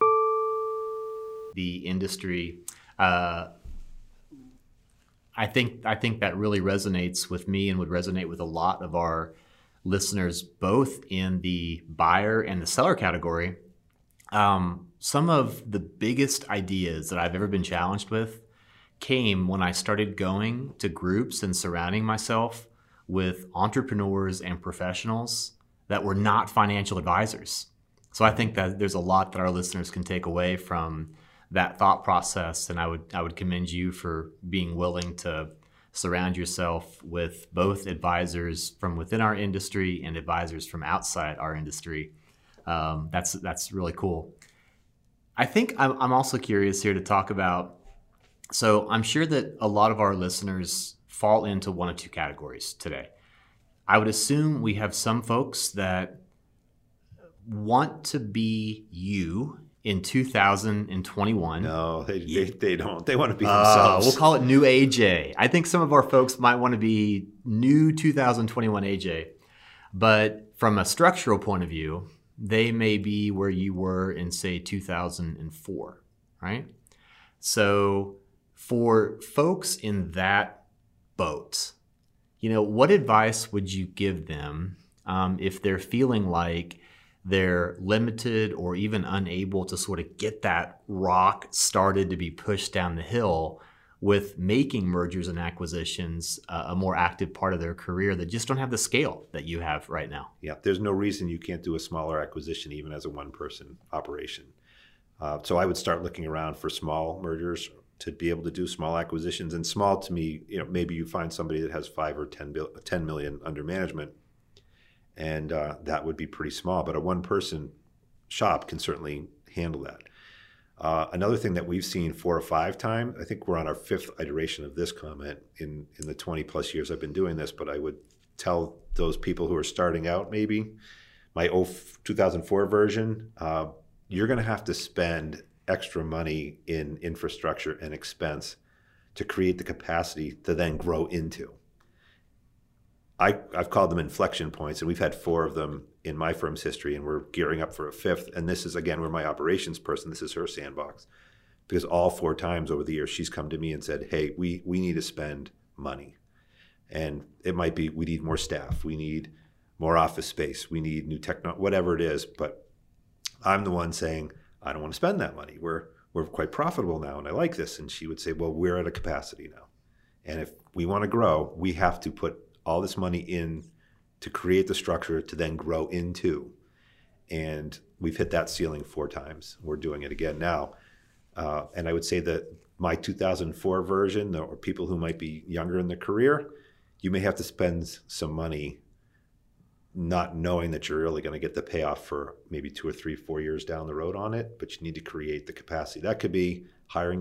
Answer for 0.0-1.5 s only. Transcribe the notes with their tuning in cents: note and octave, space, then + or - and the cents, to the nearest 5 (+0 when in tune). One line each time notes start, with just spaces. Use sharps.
A4 +0 D6 +0